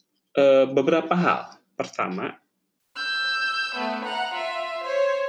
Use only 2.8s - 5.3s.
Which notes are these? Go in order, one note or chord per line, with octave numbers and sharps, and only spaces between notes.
E6 G6
A3 B3
F#5 A#5
F4 E5
C5 C#5